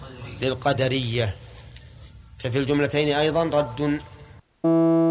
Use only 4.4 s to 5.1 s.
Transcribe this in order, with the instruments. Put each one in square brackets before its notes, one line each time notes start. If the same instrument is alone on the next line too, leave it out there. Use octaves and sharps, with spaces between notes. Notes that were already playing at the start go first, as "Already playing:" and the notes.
[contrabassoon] E3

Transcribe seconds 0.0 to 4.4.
للقدرية. ففي الجملتين أيضا رد